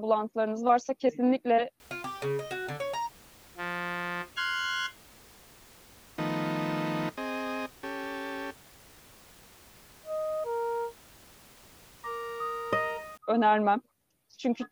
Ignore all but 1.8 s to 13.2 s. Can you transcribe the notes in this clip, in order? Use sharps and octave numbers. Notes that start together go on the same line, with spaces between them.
F4
G4
C#3
D#5
F#4
D3
C#5
A#5
F3
C6 F6 F#6 G#6
D#3 F3 A3 B3 D#4
C4 G#4 D#5
C#4 G4 A4
D#5
A#4
A#4 A#5 D6
D#6
D#5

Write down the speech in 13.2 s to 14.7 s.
önermem. Çünkü